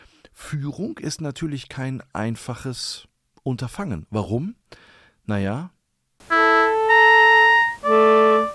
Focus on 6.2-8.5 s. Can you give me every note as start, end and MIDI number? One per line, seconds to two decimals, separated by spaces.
6.31 6.69 64
6.31 7.56 69
6.90 7.71 82
7.84 8.39 57
7.84 8.49 74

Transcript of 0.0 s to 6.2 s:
Führung ist natürlich kein einfaches Unterfangen. Warum? Naja,